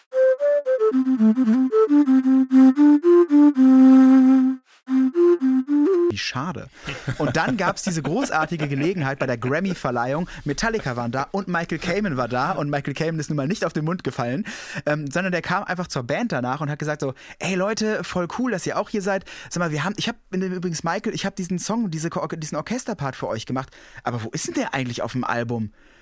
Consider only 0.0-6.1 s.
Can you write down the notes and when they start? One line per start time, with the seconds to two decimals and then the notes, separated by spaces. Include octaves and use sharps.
0.14 C5
0.40 D5
0.66 C5
0.79 A4
0.93 C4
1.05 C4
1.18 A3
1.36 C4
1.45 A3
1.54 C4
1.71 A4
1.89 D4
2.06 C4
2.24 C4
2.51 C4
2.77 D4
3.03 F4
3.30 D4
3.56 C4
4.89 C4
5.15 F4
5.41 C4
5.68 D4
5.86 G4
5.94 F4